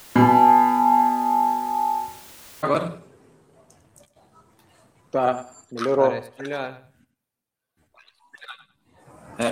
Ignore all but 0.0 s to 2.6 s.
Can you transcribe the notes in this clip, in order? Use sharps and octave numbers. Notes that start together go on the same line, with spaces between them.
B2 G#5 A5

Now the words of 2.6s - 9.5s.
agora? Tá, melhorou. Parece melhor. É,